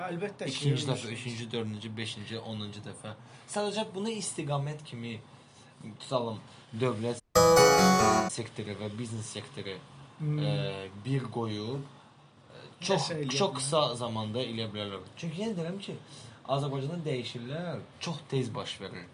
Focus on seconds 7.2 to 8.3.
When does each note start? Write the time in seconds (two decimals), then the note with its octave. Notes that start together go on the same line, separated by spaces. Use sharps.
7.36 E3 D#5
7.56 C#3 F#5
7.78 F#3
7.99 A2